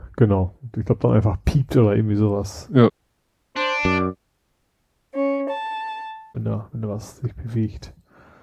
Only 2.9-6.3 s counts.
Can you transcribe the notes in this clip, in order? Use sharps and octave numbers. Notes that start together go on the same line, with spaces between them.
D4 C5
F#2 D5
C#4
A5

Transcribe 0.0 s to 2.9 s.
Genau. Ich glaube, dann einfach piept oder irgendwie sowas, Ja.